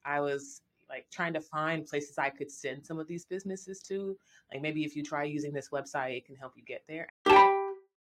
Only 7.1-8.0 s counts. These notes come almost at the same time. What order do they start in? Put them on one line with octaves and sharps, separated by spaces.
G4 A5 G5 B5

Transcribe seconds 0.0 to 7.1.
I was like trying to find places I could send some of these businesses to. Like maybe if you try using this website, it can help you get there.